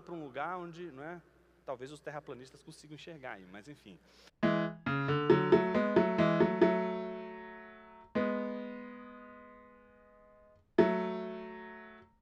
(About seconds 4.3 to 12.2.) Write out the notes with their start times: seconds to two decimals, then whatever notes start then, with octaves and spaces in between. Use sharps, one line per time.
4.43 E3 G#3
4.86 C#3
5.08 D3
5.30 D3 F#3
5.52 F#3 A3
5.74 G#3 B3
5.96 F#3 A3
6.18 E3 G#3
6.40 F#3 A3
6.62 F#3 A3
8.15 G#3 B3
10.78 F#3 A3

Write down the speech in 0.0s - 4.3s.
para um lugar onde, não é? Talvez os terraplanistas consigam enxergar mas enfim.